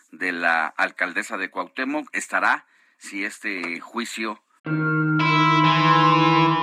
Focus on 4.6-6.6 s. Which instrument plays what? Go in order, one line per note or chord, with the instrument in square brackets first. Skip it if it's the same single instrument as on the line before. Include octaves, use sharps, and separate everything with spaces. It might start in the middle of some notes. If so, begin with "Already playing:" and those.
[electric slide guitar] D#3 [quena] F6
[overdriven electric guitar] E4 [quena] C6
[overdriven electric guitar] E3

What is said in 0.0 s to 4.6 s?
de la alcaldesa de Cuauhtémoc estará si este juicio